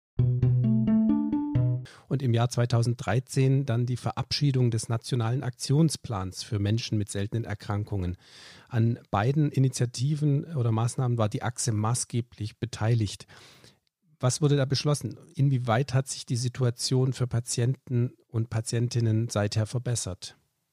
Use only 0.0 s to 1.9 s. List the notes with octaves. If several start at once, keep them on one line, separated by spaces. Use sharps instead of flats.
B2
B2
A3
A3
D4
D4
B2